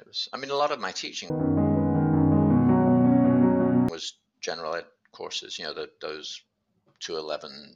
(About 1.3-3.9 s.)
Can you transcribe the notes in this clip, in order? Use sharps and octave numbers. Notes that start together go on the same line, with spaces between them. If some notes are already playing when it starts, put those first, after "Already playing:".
Already playing: D#3 B3 B4
F#2
G#3
B3
D#3
F#2
G#3
B2
F#3
B2
C#4
B2
F#3
B2